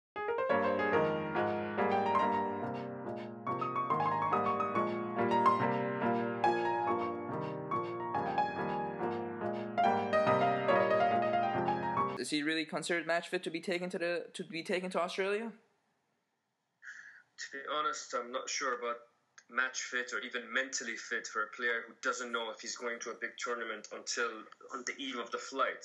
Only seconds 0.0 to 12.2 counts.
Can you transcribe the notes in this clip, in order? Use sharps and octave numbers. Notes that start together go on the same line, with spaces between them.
G#4
A#4
C5
G2 G3 A#3 C#5
C5
G#4
F2 D#3 G#3 A#4
G#2 F3 G#3
G#2 G3 A#3 G#4
G5
A#5
C6
G2 G3 A#3 A#5
A#5
C3 G3 A#3
A#2 G#3
C3 F3 A#3 C#6
D#6
C#6
G#2 D#3 A#3 C6
G#5
C6
A#5
C#6
G#2 G3 A#3 D#6
C#6
D#6
A#2 F3 G#3 C#6
A#2 G3 A#3
A#5
C6
C3 G3 A#3
A#2 G3 A#3
A#2 F3 A#3 G#5
A#5
G2 F3 A#3 C#6
C#6
C3 D#3 G3
A#2 F3 A#3 C#6
A#5
F2 C#3 G3 A#3 G#5
G5
G#5
F2 D#3 G3 A#3
G#2 F3 A#3
A#2 G#3
F5
G#2 G3 A#3 G5
D#5
C3 G3 A#3 D#5
F5
A#2 G3 A#3 C#5
D#5
C#5
D#5
F5
A#2 G#3 F5
D#5
F5
G5
F2 C3 F3 G#3 G5
G#5
A#5
C3 G3 A#3 C#6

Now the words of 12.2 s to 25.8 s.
Is he really considered match fit to be taken to the to be taken to Australia? To be honest, I'm not sure about match fit or even mentally fit for a player who doesn't know if he's going to a big tournament until on the eve of the flight.